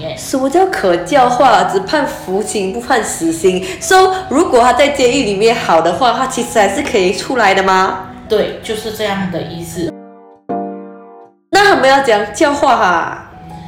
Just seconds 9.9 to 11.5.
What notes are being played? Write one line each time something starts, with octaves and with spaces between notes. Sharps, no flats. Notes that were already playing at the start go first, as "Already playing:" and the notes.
Already playing: G3 A#3 D4
G3 A#3 D4 F4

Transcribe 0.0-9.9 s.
哎，什么叫可教化？只判服刑不判死刑。说、如果他在监狱里面好的话，他其实还是可以出来的吗？对，就是这样的意思。